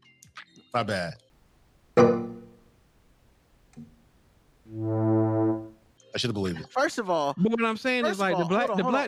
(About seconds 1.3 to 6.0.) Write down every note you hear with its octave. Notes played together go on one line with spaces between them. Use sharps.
B1 A#2 C4 B4 D6
A2